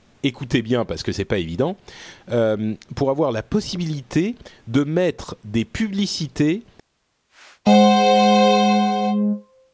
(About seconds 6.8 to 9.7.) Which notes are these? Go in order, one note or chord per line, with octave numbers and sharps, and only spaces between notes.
G#3 C5 F#5